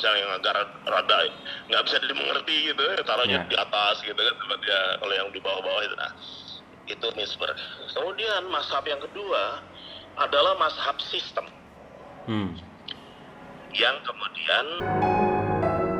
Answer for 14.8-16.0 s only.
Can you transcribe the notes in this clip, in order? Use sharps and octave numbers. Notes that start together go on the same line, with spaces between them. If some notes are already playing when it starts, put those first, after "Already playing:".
Already playing: G#1 F#2 G#3 F#5
D#3
F#2 G#5
G#3
G#1
D#3
E2 E5
F#3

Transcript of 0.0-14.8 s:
misalnya yang agak rada nggak bisa dimengerti gitu, ya, taruhnya Ya. di atas gitu kan tempat dia. Kalau yang di bawah-bawah itu, nah itu Mintzberg. Kemudian mazhab yang kedua adalah mazhab sistem Hmm. yang kemudian